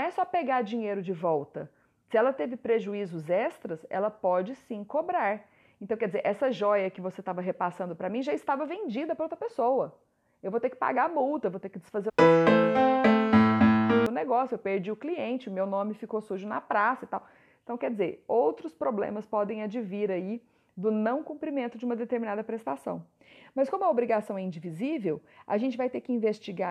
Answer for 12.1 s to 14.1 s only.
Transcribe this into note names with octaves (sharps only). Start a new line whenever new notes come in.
E3 B4
A3 C5
C4
A3
A2
A2
A#3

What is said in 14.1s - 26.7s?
o negócio, eu perdi o cliente, o meu nome ficou sujo na praça e tal. Então, quer dizer, outros problemas podem advir aí do não cumprimento de uma determinada prestação. Mas como a obrigação é indivisível, a gente vai ter que investigar